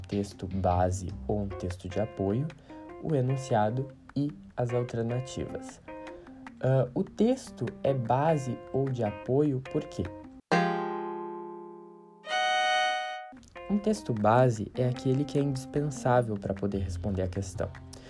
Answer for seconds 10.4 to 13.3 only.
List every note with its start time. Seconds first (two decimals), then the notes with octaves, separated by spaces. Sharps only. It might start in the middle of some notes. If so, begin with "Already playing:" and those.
10.52 F3 G#3 G4
12.26 D#5 F#5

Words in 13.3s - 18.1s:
Um texto base é aquele que é indispensável para poder responder a questão.